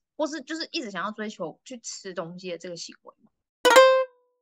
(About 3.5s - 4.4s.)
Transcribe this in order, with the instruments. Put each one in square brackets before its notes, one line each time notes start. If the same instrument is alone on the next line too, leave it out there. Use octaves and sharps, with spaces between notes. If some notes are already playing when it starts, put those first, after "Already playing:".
[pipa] B4
A#4
C5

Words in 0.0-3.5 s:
或是就是一直想要追求去吃东西的这个行为嘛，